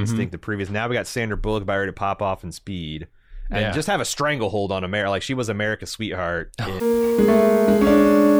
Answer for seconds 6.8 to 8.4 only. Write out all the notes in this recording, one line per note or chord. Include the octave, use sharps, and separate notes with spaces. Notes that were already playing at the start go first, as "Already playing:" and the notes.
Already playing: A#3
G#3
A3
G#3
C#4
D4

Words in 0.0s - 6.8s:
Instinct, the previous. Now we got Sandra Bullock about ready to pop off in Speed, and Yeah. just have a stranglehold on America. Like she was America's sweetheart in